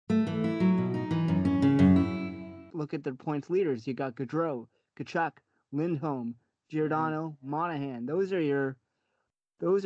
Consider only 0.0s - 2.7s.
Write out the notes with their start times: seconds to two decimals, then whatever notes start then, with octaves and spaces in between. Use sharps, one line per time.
0.10 A3
0.27 E3
0.44 E4
0.60 F#3
0.78 B2
0.94 D#4
1.11 E3
1.28 F#2
1.45 C#4
1.62 C#3
1.79 F#2
1.96 E4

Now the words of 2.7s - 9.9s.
Look at their points leaders. You got Gaudreau, Tkachuk, Lindholm, Giordano, mm-hmm. Monahan. Those are your those